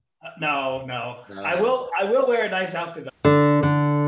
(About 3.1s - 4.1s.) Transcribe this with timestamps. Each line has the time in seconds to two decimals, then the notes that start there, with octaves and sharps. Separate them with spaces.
3.24 D3
3.63 D3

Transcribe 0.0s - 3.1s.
Uh, no, no, no, I will. I will wear a nice outfit though.